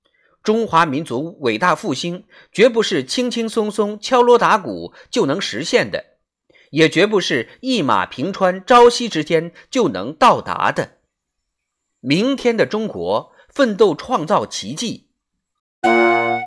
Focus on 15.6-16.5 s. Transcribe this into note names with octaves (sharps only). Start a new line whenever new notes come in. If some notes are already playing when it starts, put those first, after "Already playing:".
A#2 F4 F#5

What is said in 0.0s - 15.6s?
中华民族伟大复兴绝不是轻轻松松敲锣打鼓就能实现的，也绝不是一马平川、朝夕之间就能到达的。明天的中国，奋斗创造奇迹，